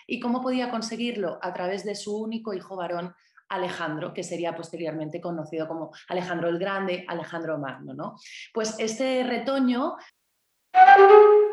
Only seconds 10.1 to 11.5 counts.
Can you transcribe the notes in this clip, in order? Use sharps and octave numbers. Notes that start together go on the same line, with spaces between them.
F#5
G5
G4
G#4